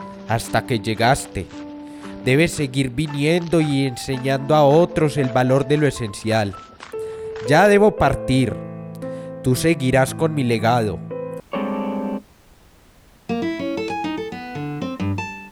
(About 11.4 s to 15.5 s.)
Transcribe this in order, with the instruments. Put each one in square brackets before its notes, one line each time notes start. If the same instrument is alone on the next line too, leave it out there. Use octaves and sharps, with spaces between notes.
[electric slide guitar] G3 G#3 C4 D4 A4 C#5
[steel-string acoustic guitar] A#3
E4
C#4
A4
G#5
D#4
A4
B3
D3
C4
G2
A5